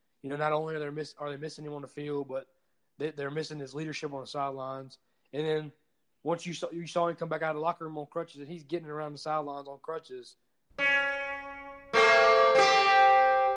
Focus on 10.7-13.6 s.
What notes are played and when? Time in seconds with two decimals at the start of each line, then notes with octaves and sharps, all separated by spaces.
10.78 C#4
11.93 A3 A#3 C4
12.55 C4 G4